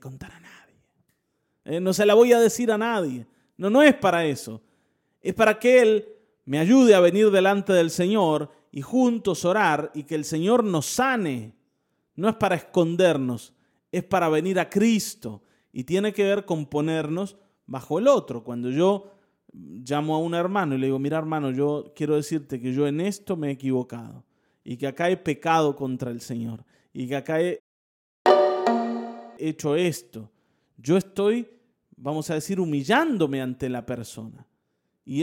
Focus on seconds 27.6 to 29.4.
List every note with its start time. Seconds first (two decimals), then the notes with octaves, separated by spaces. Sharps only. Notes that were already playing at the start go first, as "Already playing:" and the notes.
28.26 F#3 B4 D5
28.67 A#3